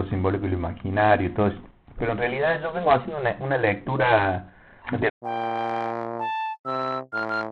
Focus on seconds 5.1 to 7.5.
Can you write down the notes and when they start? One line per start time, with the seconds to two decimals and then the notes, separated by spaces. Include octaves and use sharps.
5.23 A#2 G5
6.19 A5
6.65 C3 E6
7.13 A2 F6
7.29 F6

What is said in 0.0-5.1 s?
lo simbólico y lo imaginario. Todo Pero en realidad yo vengo haciendo una, lectura de